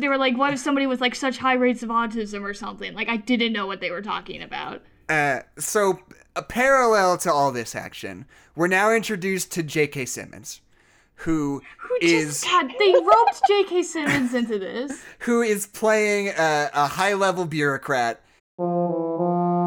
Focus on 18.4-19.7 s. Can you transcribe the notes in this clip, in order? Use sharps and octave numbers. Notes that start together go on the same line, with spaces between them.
F3
E3
F3